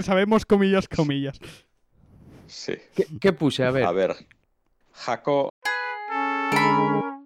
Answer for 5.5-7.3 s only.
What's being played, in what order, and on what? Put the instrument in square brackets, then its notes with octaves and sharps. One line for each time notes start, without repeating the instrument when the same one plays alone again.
[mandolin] G#4 [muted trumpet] B4
[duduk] C#4 [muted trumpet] A4
[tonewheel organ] D3 G#3 [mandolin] A#4 B5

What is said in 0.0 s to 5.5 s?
sabemos, comillas, comillas. Sí. ¿Qué, qué puse? A ver. A ver. Jaco,